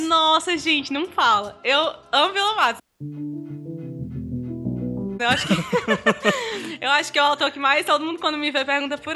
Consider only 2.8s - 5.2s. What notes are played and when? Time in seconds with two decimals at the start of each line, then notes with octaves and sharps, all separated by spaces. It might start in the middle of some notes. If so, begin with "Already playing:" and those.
3.00 D3
3.17 D4
3.33 E4
3.49 D3
3.65 E3
3.82 C3
3.99 E1
4.15 E1
4.31 B2
4.47 E4
4.64 B1
4.81 B3
4.97 G3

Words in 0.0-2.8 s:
Nossa, gente, não fala. Eu amo Vila Matos.